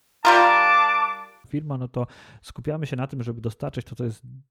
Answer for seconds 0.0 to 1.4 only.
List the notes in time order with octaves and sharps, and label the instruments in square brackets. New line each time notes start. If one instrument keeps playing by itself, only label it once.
[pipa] G3 F4 A#4 [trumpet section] D4 A5 D6